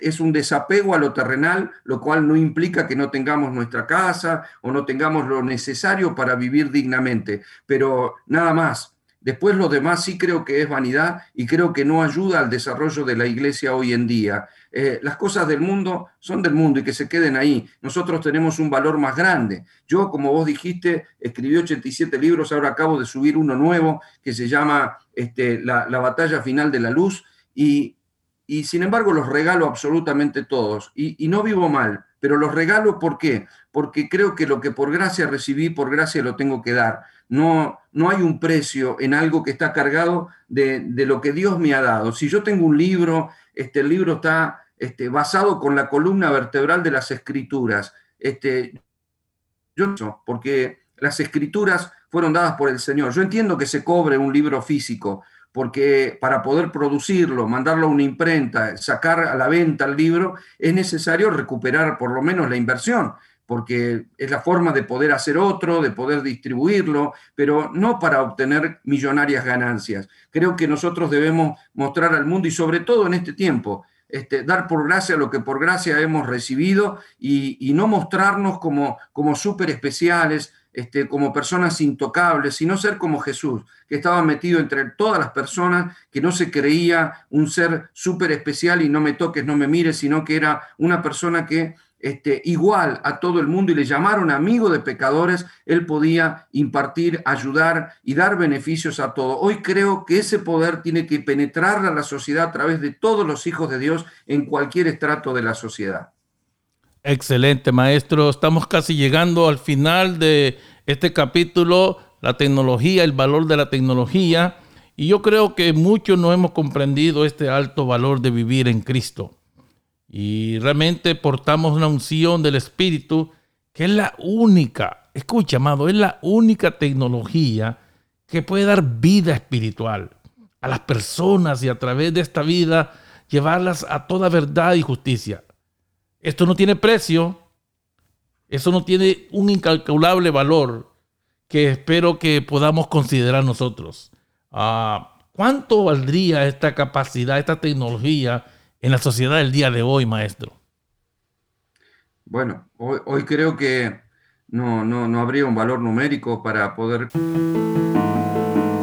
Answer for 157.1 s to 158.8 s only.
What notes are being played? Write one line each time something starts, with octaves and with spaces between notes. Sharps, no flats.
E3
E3
A3
E3
G#2
G#2
A3
G#2